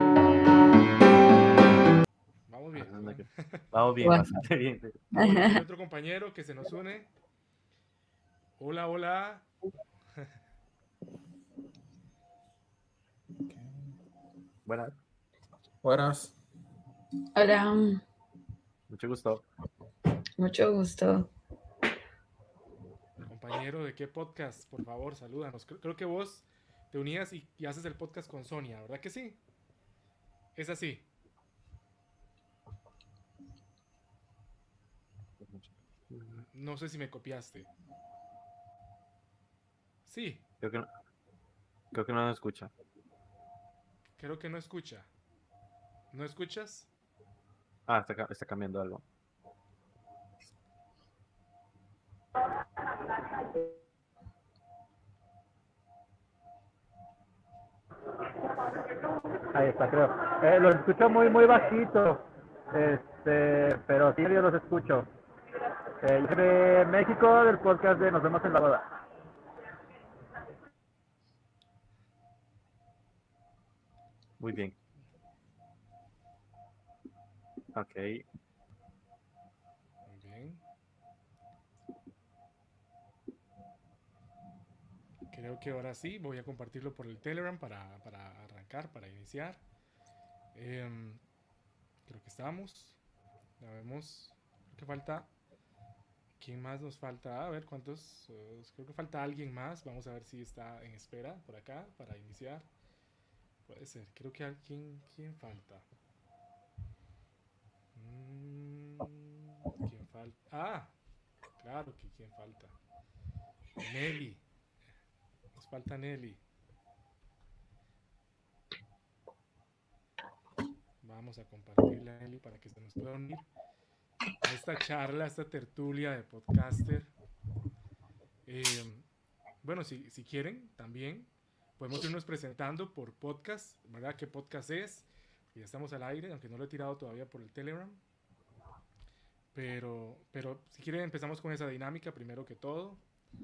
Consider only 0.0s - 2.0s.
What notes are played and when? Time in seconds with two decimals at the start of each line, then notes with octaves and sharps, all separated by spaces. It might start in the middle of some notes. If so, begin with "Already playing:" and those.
Already playing: D3 F#3
0.16 F#2
0.45 D3 F#3
0.73 A2
1.00 G3 C4 G4
1.29 A2
1.58 G3 C4 G4
1.85 E3